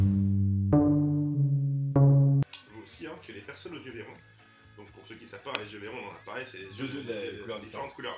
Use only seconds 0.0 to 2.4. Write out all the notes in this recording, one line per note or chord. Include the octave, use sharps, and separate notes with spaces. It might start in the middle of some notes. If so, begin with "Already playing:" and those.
Already playing: G2
D3
C#3
C#3